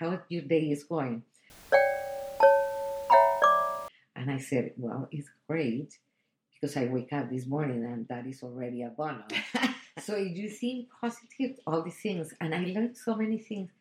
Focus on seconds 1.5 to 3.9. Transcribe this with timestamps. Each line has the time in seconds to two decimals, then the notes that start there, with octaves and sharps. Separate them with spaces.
1.72 C#5 D5 F#5 G5
2.40 C#5 A5
3.10 C#5 E5 F#5 G5 A#5 B5
3.42 D5 D6